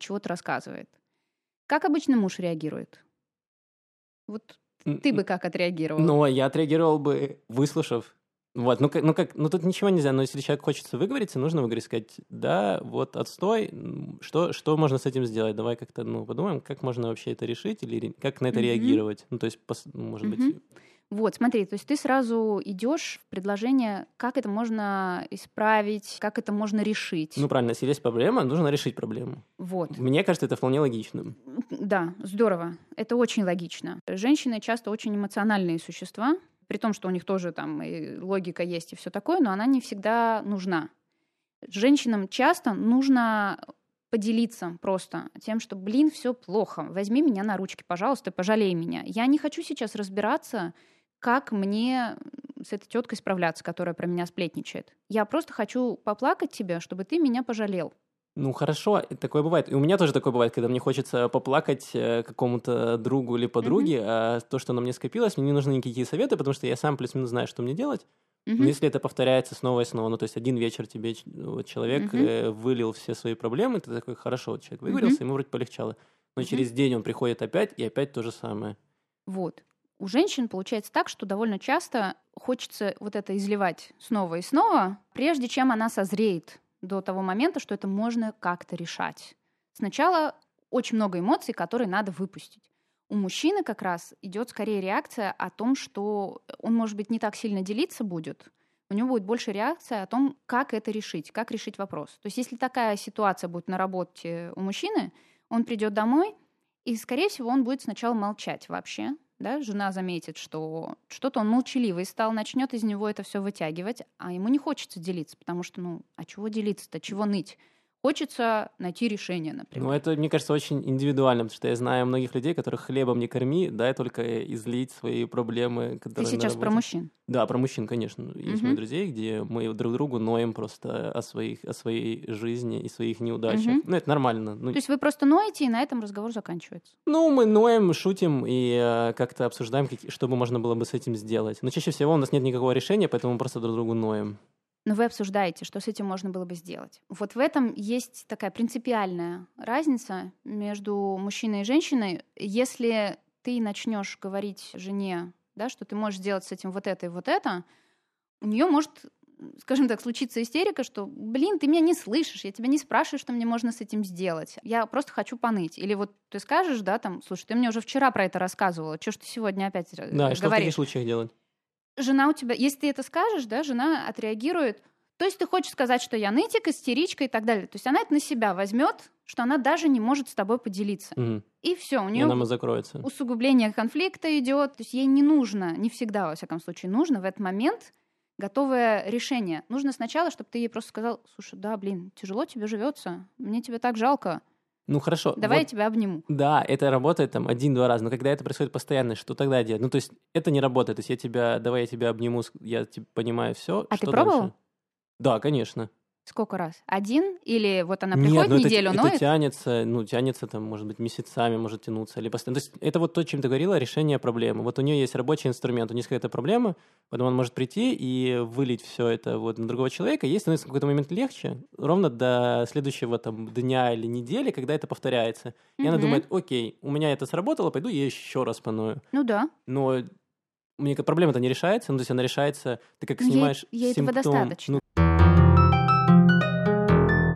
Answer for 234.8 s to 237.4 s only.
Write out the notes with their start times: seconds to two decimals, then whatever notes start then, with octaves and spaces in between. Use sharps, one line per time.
234.97 E2
235.19 F2
235.37 C3
235.57 E6
235.72 G5
235.88 E6
236.08 F3
236.29 F#6
236.41 D#5
236.66 G#3
236.88 E1
237.09 A6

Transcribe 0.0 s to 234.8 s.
чего-то рассказывает. Как обычно муж реагирует? Вот ты бы как отреагировал? Ну, я отреагировал бы, выслушав. Вот, ну, как, ну, как, ну тут ничего нельзя, но если человек хочется выговориться, нужно выговорить, сказать, да, вот отстой, что, что можно с этим сделать, давай как-то, ну, подумаем, как можно вообще это решить или как на это mm-hmm. реагировать, ну, то есть, пос, может mm-hmm. быть, вот, смотри, то есть ты сразу идешь в предложение, как это можно исправить, как это можно решить. Ну, правильно, если есть проблема, нужно решить проблему. Вот. Мне кажется, это вполне логично. Да, здорово. Это очень логично. Женщины часто очень эмоциональные существа, при том, что у них тоже там и логика есть и все такое, но она не всегда нужна. Женщинам часто нужно поделиться просто тем, что, блин, все плохо, возьми меня на ручки, пожалуйста, пожалей меня. Я не хочу сейчас разбираться, как мне с этой теткой справляться, которая про меня сплетничает. Я просто хочу поплакать тебе, чтобы ты меня пожалел. Ну хорошо, такое бывает. И у меня тоже такое бывает, когда мне хочется поплакать э, какому-то другу или подруге, mm-hmm. а то, что на мне скопилось, мне не нужны никакие советы, потому что я сам плюс-минус знаю, что мне делать. Mm-hmm. Но если это повторяется снова и снова, ну то есть один вечер тебе человек mm-hmm. вылил все свои проблемы, ты такой, хорошо, вот человек выговорился, mm-hmm. ему вроде полегчало. Но mm-hmm. через день он приходит опять, и опять то же самое. Вот. У женщин получается так, что довольно часто хочется вот это изливать снова и снова, прежде чем она созреет до того момента, что это можно как-то решать. Сначала очень много эмоций, которые надо выпустить. У мужчины как раз идет скорее реакция о том, что он, может быть, не так сильно делиться будет, у него будет больше реакция о том, как это решить, как решить вопрос. То есть если такая ситуация будет на работе у мужчины, он придет домой, и, скорее всего, он будет сначала молчать вообще, да, жена заметит, что что-то он молчаливый стал, начнет из него это все вытягивать, а ему не хочется делиться, потому что, ну, а чего делиться-то, чего ныть? Хочется найти решение, например. Ну, это, мне кажется, очень индивидуально, потому что я знаю многих людей, которых хлебом не корми, дай только излить свои проблемы. Ты сейчас про мужчин? Да, про мужчин, конечно. Есть угу. мои друзья, где мы друг другу ноем просто о, своих, о своей жизни и своих неудачах. Угу. Ну, это нормально. Ну, То есть вы просто ноете, и на этом разговор заканчивается? Ну, мы ноем, шутим и э, как-то обсуждаем, как, что бы можно было бы с этим сделать. Но чаще всего у нас нет никакого решения, поэтому мы просто друг другу ноем но вы обсуждаете, что с этим можно было бы сделать. Вот в этом есть такая принципиальная разница между мужчиной и женщиной. Если ты начнешь говорить жене, да, что ты можешь сделать с этим вот это и вот это, у нее может скажем так, случиться истерика, что, блин, ты меня не слышишь, я тебя не спрашиваю, что мне можно с этим сделать. Я просто хочу поныть. Или вот ты скажешь, да, там, слушай, ты мне уже вчера про это рассказывала, что ж ты сегодня опять да, говоришь? Да, что в таких случаях делать? Жена у тебя, если ты это скажешь, да, жена отреагирует. То есть ты хочешь сказать, что я нытик, истеричка и так далее. То есть она это на себя возьмет, что она даже не может с тобой поделиться. Угу. И все, у нее и закроется. усугубление конфликта идет. То есть ей не нужно, не всегда, во всяком случае, нужно в этот момент готовое решение. Нужно сначала, чтобы ты ей просто сказал, слушай, да, блин, тяжело тебе живется, мне тебя так жалко. Ну хорошо. Давай вот, я тебя обниму. Да, это работает там один-два раза, но когда это происходит постоянно, что тогда делать? Ну то есть это не работает, то есть я тебя, давай я тебя обниму, я типа, понимаю все. А ты пробовал? Дальше? Да, конечно. Сколько раз? Один? Или вот она приходит Нет, ну неделю, это, ноет? это тянется, ну, тянется там, может быть, месяцами, может тянуться. Или постоянно. То есть это вот то, чем ты говорила, решение проблемы. Вот у нее есть рабочий инструмент, у нее есть какая-то проблема, потом он может прийти и вылить все это вот на другого человека. Ей становится в какой-то момент легче, ровно до следующего там дня или недели, когда это повторяется. И угу. она думает, окей, у меня это сработало, пойду я еще раз поною. Ну да. Но мне проблема-то не решается, ну, то есть она решается, ты как снимаешь ей, ей симптом. этого достаточно.